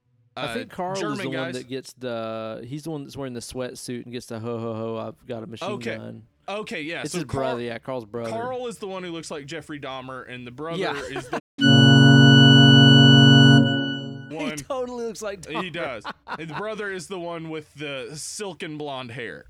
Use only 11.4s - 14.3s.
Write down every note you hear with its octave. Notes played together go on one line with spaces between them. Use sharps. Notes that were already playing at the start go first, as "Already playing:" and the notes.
A#2 C#3 F#6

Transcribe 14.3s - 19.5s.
one. he totally looks like. he does. And the brother is the one with the silken blonde hair.